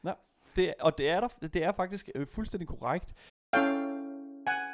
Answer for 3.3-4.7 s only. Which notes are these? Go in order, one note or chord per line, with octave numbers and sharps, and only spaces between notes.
C#4 E4 A4 C#5 F5 G5
F#5 G#5